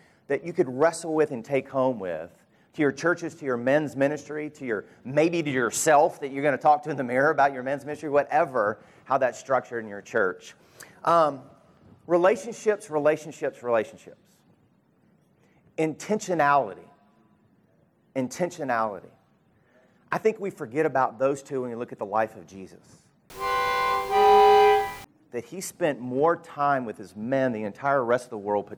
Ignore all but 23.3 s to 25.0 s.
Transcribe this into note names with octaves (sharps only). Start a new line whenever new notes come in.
G4 B4 C6
G#4 G5 B5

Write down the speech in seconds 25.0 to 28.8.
That he spent more time with his men, the entire rest of the world put